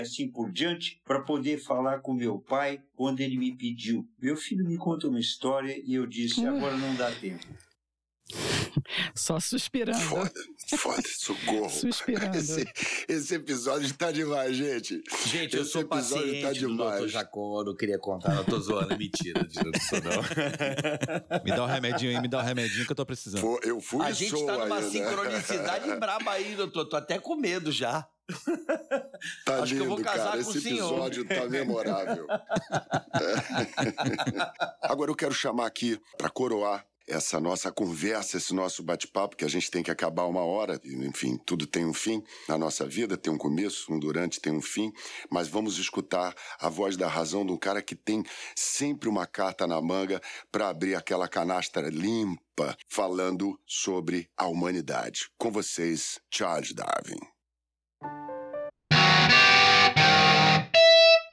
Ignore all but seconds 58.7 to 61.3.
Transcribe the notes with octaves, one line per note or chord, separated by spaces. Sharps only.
D#2 F#3
B3 G4
C2 D#3
E5